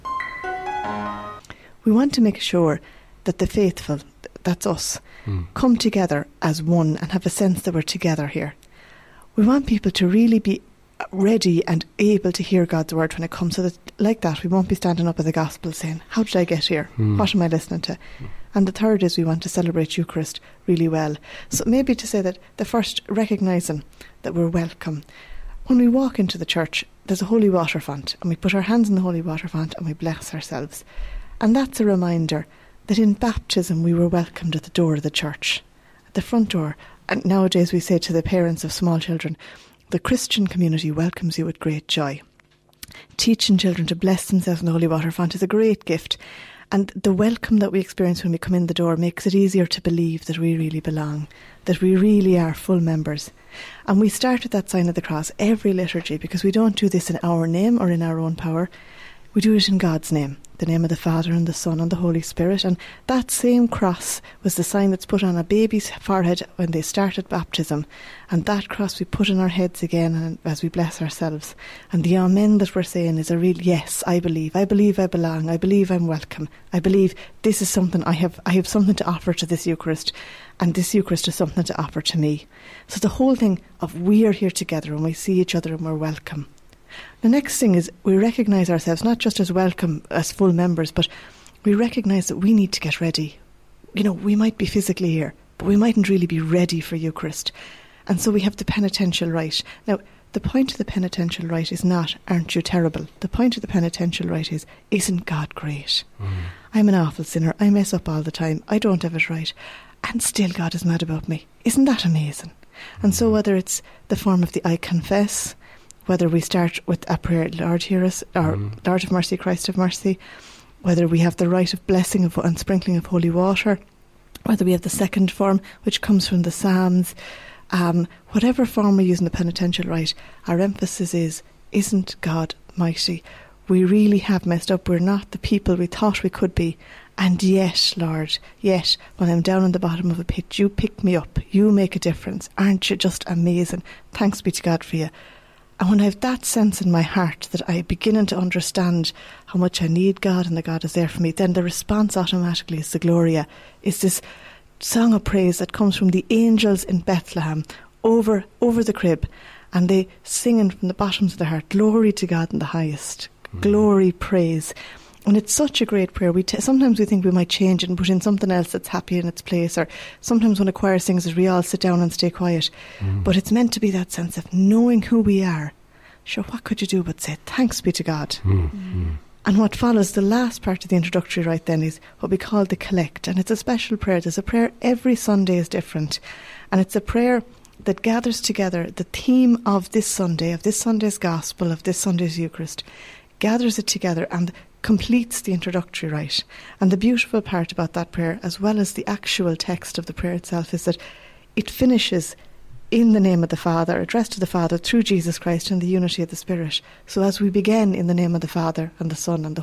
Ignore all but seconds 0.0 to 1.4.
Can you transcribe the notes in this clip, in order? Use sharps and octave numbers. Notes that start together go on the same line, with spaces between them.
C6
B6
F#4
G#5
G#2
D#5